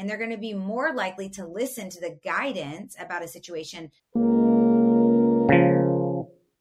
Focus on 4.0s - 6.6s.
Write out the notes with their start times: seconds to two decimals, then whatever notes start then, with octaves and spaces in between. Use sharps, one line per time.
4.15 C#2 A#3 A#4
5.49 C#3 F3